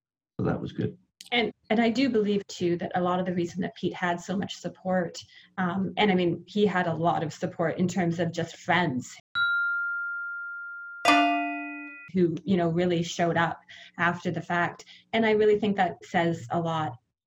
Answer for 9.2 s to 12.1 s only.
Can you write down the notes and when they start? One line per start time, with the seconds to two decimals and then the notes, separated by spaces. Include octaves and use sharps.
9.35 F6
11.05 D4 F5 B6 D#7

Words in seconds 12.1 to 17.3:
who you know really showed up after the fact, and I really think that says a lot